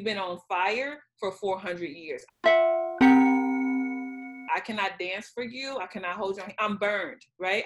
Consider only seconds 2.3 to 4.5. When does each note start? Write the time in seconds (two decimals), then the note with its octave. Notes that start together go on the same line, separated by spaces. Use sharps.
2.44 F4 E5 F#5
3.01 C4 G4 F#5 A#5 C#7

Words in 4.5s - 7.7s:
I cannot dance for you. I cannot hold your hand. I'm burned, right?